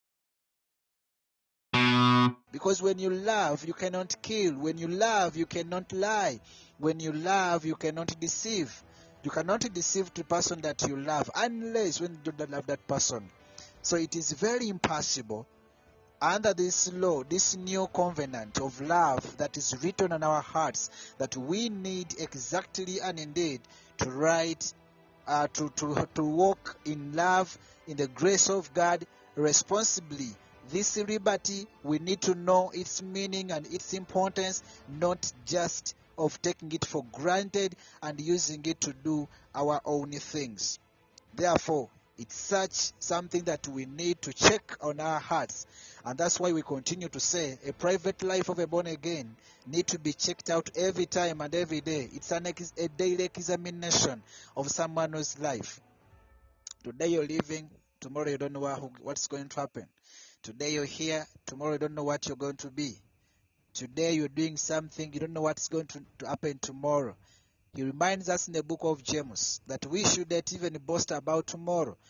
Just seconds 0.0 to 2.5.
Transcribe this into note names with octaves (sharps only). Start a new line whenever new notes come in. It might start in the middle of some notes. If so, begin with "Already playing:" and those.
B2